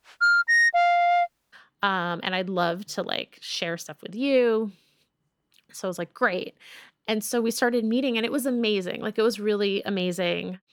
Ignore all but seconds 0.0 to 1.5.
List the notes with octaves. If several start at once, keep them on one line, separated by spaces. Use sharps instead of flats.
F6
A#6
F5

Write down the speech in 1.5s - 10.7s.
Um, and I'd love to like share stuff with you. So I was like, Great. And so we started meeting, and it was amazing. Like, it was really amazing.